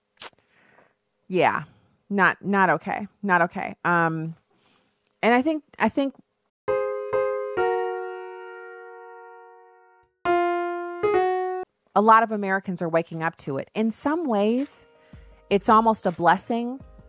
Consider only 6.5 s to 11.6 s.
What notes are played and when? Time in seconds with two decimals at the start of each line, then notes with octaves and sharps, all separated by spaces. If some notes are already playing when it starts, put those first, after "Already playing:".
6.68 G#4 C5
7.13 G#4 C5
7.57 F#4 A#4
10.25 F4
11.03 G#4
11.14 F#4